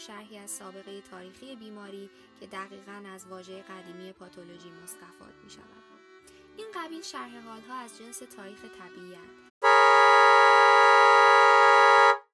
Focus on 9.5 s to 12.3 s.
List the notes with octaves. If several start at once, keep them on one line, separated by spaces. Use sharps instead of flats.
G#4 A#4 C#5 B5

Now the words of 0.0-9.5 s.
شرحی از سابقه تاریخی بیماری که دقیقا از واژه قدیمی پاتولوژی مستفاد می شود. این قبیل شرح حالها از جنس تاریخ طبیعی